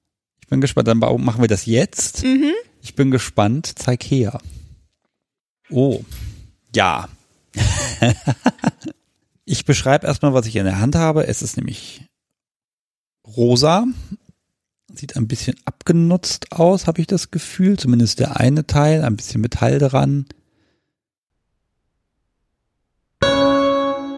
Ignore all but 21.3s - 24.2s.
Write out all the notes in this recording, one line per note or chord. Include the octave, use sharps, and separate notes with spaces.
C#4 E4 C#5 F#6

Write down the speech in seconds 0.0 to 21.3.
ich bin gespannt. Dann machen wir das jetzt. Mhm. Ich bin gespannt. Zeig her. Oh, ja. ich beschreibe erstmal, was ich in der Hand habe. Es ist nämlich rosa. Sieht ein bisschen abgenutzt aus, habe ich das Gefühl. Zumindest der eine Teil, ein bisschen Metall dran.